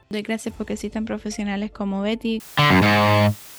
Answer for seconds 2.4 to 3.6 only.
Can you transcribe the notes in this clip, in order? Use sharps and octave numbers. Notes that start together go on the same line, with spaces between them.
D3
F#2
G#2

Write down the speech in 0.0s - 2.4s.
Doy gracias porque existen profesionales como Betty,